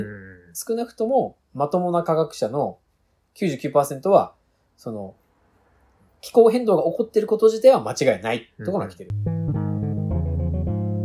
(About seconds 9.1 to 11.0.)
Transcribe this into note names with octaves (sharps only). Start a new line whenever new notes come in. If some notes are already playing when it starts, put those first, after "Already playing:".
Already playing: G#2
E3
D3
G#2 D#3
D3
D#3
E2 C#3 F3
E3
F3
F#3
G#2 F3